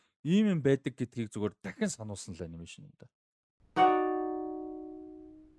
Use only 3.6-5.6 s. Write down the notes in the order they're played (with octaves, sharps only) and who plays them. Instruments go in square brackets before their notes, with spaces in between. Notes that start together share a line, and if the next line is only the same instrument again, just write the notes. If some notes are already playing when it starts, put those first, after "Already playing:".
[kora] D#4 F#4 D5 F#5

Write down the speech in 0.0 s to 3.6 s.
Ийм юм байдаг гэдгийг зүгээр дахин сануулсан л анимашн юм да.